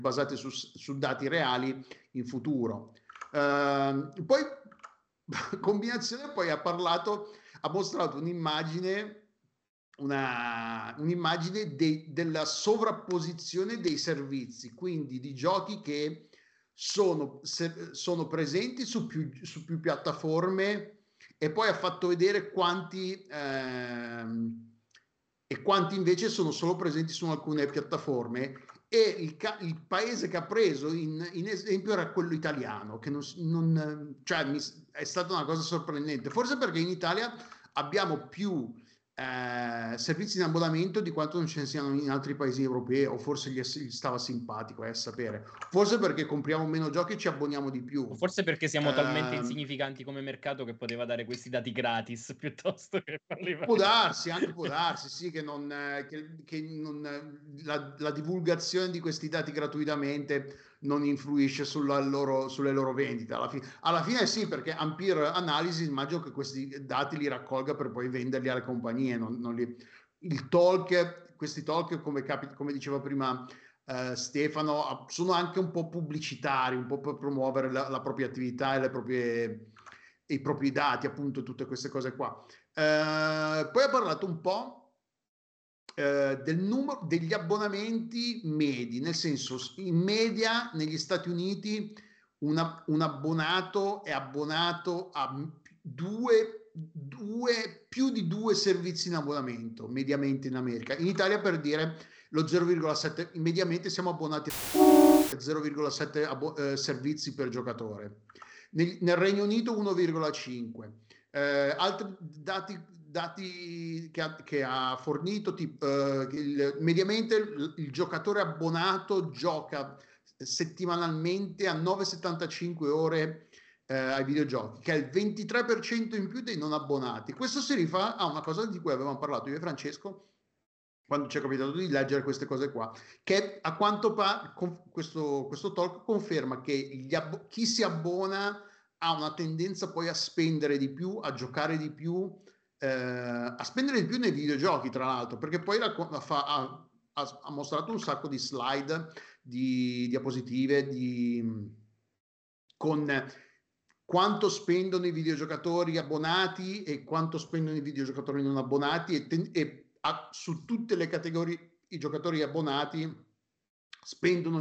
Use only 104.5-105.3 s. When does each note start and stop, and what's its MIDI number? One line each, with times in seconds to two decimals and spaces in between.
104.75 105.21 62
104.75 105.21 63
104.75 105.21 66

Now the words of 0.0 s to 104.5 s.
basate su, su, dati reali in futuro. Uh, poi, combinazione, poi ha parlato, ha mostrato un'immagine una, un'immagine de, della sovrapposizione dei servizi, quindi di giochi che sono, se, sono presenti su più, su più, piattaforme e poi ha fatto vedere quanti, ehm, e quanti invece sono solo presenti su alcune piattaforme. E il, ca- il paese che ha preso in, in, esempio era quello italiano, che non, non cioè, mi, è stata una cosa sorprendente, forse perché in Italia abbiamo più eh, servizi in abbonamento di quanto non ce ne siano in altri paesi europei o forse gli, gli stava simpatico, è a sapere. Forse perché compriamo meno giochi e ci abboniamo di più. O forse perché siamo eh, talmente insignificanti come mercato che poteva dare questi dati gratis piuttosto che farli Può darsi, anche può darsi, sì, che, non, che, che non, la, la, divulgazione di questi dati gratuitamente non influisce loro, sulle loro vendite. Alla, fi- alla fine sì, perché Ampere Analysis immagino che questi dati li raccolga per poi venderli alle compagnie non, non li... il talk, questi talk come, capi, come diceva prima uh, Stefano, sono anche un po' pubblicitari, un po' per promuovere la, la propria attività e le proprie, i propri dati, appunto, tutte queste cose qua. Uh, poi ha parlato un po' Uh, del numero degli abbonamenti medi, nel senso in media negli Stati Uniti una, un abbonato è abbonato a due due, più di due servizi in abbonamento mediamente in America. In Italia per dire lo 0,7, mediamente siamo abbonati